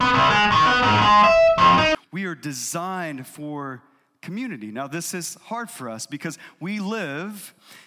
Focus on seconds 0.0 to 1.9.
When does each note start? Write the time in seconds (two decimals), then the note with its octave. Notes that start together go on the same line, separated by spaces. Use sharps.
0.01 B3
0.14 C2
0.30 G#3
0.52 D#3
0.66 B3
0.83 G#2
1.02 G#3
1.24 E5
1.58 F2
1.78 D#4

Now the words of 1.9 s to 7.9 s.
We are designed for community. Now, this is hard for us because we live